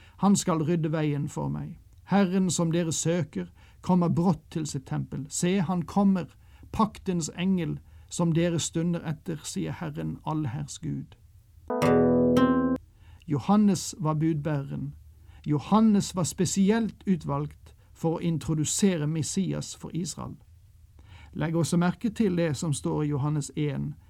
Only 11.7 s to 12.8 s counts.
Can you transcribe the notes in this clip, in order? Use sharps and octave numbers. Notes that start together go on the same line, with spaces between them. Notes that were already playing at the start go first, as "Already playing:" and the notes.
Already playing: A3 B3
E2 B2
C4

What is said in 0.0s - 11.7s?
han skal rydde veien for meg. Herren som dere søker, kommer brått til sitt tempel. Se, han kommer, paktens engel, som dere stunder etter, sier Herren allherrs Gud.